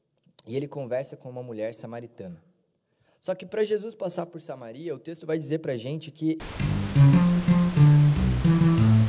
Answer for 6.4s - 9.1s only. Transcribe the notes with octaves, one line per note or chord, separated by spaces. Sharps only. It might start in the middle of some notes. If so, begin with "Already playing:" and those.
G1
C#3
F3
F3
D3
B1
E3
E3
A2